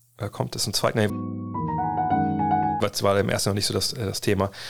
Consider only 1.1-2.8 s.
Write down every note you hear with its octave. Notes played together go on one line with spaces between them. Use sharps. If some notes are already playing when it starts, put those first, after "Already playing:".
Already playing: G#2 F#3 B3 C#6
E2 D#3 A#3 B5
A#5
F#5
G#5
F#5
F#2 D#3 G#3 F#5
G#5
F#5
G#5